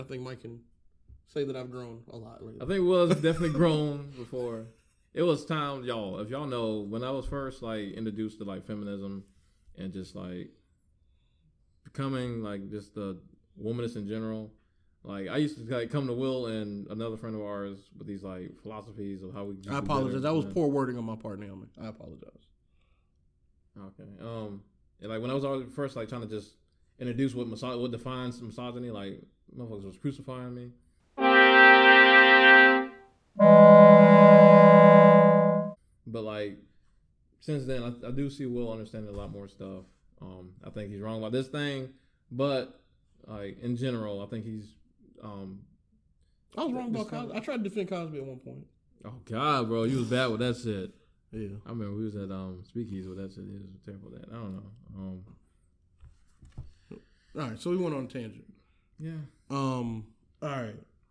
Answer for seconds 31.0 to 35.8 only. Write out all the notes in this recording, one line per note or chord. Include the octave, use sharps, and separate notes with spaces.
A#3 C4 G4
E3 G3 G#3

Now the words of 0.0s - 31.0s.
I think Mike can say that I've grown a lot I think Will has definitely grown before. It was time, y'all. If y'all know, when I was first like introduced to like feminism and just like becoming like just the womanist in general, like I used to like come to Will and another friend of ours with these like philosophies of how we. I apologize. That was poor wording on my part, Naomi. I apologize. Okay. Um, and like when I was always first like trying to just introduce what misogy, what defines misogyny, like motherfuckers was crucifying me,